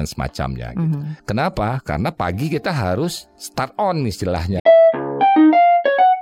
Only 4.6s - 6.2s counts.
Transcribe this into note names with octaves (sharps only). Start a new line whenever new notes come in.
E5
C#2
G5
D#4
F5
C#5
F#5